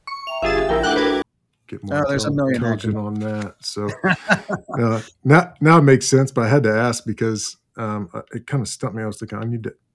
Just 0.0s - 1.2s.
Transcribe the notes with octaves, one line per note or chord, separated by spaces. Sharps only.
C#6
E5 G5 A#5 F7
G1 F4 G4 G#4 E5 F5 A6
A#1 E4 A#4 G5
A3 D4 A4 F#5 G5 D6 F#6
F#4 A#4 B4 D6 G#6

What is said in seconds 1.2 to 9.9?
get more oh, there's a million on that. So uh, now, now it makes sense, but I had to ask because um, uh, it kind of stumped me. I was thinking I need to,